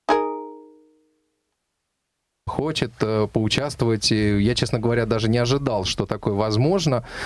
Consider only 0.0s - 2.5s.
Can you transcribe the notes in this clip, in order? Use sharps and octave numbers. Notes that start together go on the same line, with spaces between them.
D#4 G#4 A#4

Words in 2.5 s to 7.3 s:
хочет э, поучаствовать. И я, честно говоря, даже не ожидал, что такое возможно,